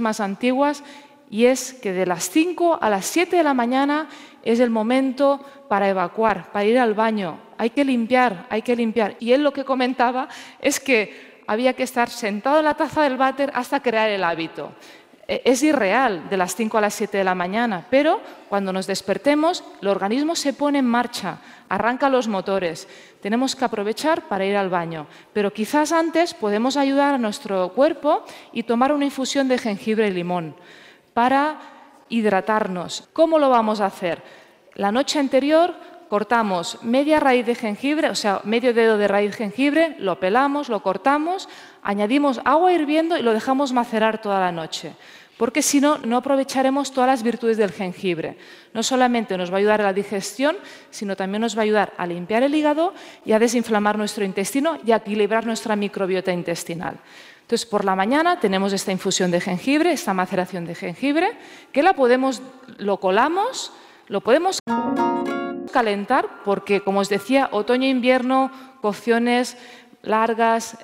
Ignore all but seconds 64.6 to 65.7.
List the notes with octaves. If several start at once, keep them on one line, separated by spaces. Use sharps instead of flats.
A#3 C#5 F5 A#5 D#6
B3
C#4
F4 C#5 F5 A#5 D#6
G#4 C#5 F5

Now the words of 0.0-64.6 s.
más antiguas, y es que de las 5 a las 7 de la mañana es el momento para evacuar, para ir al baño. Hay que limpiar, hay que limpiar. Y él lo que comentaba es que había que estar sentado en la taza del váter hasta crear el hábito. E, es irreal de las 5 a las 7 de la mañana, pero cuando nos despertemos, el organismo se pone en marcha, arranca los motores. Tenemos que aprovechar para ir al baño, pero quizás antes podemos ayudar a nuestro cuerpo y tomar una infusión de jengibre y limón para hidratarnos. ¿Cómo lo vamos a hacer? La noche anterior cortamos media raíz de jengibre, o sea, medio dedo de raíz de jengibre, lo pelamos, lo cortamos, añadimos agua hirviendo y lo dejamos macerar toda la noche. Porque si no, no aprovecharemos todas las virtudes del jengibre. No solamente nos va a ayudar a la digestión, sino también nos va a ayudar a limpiar el hígado y a desinflamar nuestro intestino y a equilibrar nuestra microbiota intestinal. Entonces, por la mañana tenemos esta infusión de jengibre, esta maceración de jengibre, que la podemos, lo colamos, lo podemos